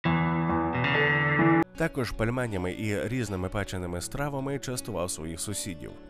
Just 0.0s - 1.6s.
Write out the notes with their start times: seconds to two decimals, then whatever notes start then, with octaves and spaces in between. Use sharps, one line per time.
0.05 E2 E3
0.50 E2
0.75 B2
0.84 C#3
0.94 D3 A4
1.39 E3